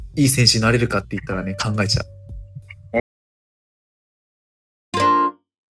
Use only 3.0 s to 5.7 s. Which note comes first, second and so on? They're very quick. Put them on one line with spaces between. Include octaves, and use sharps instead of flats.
F4 A#3 D4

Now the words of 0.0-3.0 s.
いい選手になれるかって言ったらね、考えちゃう。